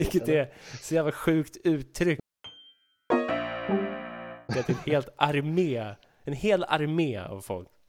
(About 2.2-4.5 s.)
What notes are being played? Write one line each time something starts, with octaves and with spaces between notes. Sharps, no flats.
G7
B3 F4 A#4 C#5 D#5
A#1 E5
G3 G#3 G4